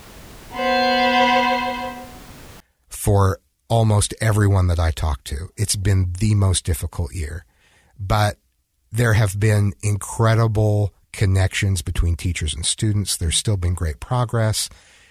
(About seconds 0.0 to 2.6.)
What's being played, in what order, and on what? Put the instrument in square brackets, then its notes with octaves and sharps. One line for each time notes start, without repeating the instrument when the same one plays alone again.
[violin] B3 C5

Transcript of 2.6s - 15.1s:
for almost everyone that I talk to. It's been the most difficult year, but there have been incredible connections between teachers and students. There's still been great progress.